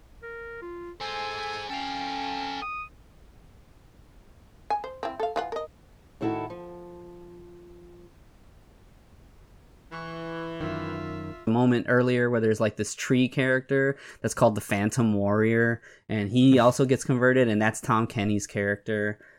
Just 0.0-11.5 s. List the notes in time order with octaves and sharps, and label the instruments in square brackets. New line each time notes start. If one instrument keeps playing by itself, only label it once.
[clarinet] A#4
F4
[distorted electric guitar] G#3 C5 [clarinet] A4 [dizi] G#5
[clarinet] C#4 [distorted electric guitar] A4 F5 [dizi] G5
[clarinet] D#6
[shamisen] G#5
C5
C4 E4
A4 F5
E3 F4 F#5
A#4 D#5
[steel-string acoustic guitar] A2 D#3 E4 F#4 A4
F3
[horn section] E3 [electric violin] C#6
[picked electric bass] F#2 D#3 [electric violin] F4 E5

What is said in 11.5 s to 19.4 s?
moment earlier where there's like this tree character that's called the Phantom Warrior and he also gets converted and that's Tom Kenny's character.